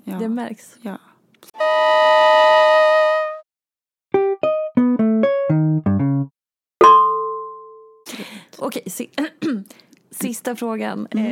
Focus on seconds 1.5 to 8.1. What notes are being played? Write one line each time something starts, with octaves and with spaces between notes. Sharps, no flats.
D#5 A5 B5
G4
D#5
B3
A3
C#5
D#3
G2
C#3
A4 C6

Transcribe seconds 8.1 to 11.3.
Okej, si sista frågan eh, mm.